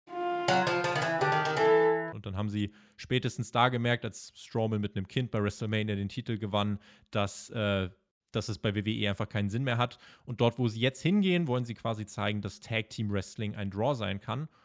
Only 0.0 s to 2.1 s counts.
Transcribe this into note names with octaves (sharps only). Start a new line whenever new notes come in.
F4
F#3
F3
F3
D#3
E3
D3 G4
D#3
D#3
E3 A4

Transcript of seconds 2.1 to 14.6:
Und dann haben sie spätestens da gemerkt, als Strowman mit einem Kind bei WrestleMania den Titel gewann, dass äh, dass es bei WWE einfach keinen Sinn mehr hat. Und dort, wo sie jetzt hingehen, wollen sie quasi zeigen, dass Tag Team Wrestling ein Draw sein kann.